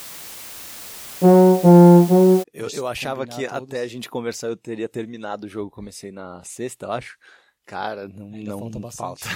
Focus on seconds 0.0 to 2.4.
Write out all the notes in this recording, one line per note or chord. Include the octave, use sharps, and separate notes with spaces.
F#3
F3
F#3